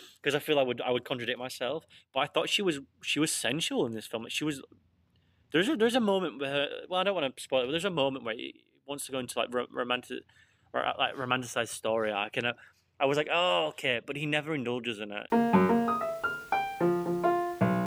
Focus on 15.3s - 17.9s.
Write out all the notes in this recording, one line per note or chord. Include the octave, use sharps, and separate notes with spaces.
A#3
F#2
A#3
D#6
E5
F6
G5
F3
F3
F4
B1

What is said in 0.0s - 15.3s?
because I feel I would I would contradict myself. But I thought she was she was sensual in this film. She was there's a there's a moment where well I don't want to spoil it, but there's a moment where he wants to go into like romantic Uh, like romanticized story arc, and I, I was like, oh okay, but he never indulges in it.